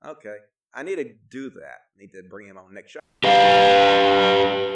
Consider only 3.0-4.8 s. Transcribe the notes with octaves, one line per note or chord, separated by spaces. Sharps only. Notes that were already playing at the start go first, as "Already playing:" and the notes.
G4 B4 F5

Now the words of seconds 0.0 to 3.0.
Okay. I need to do that. I need to bring him on next show.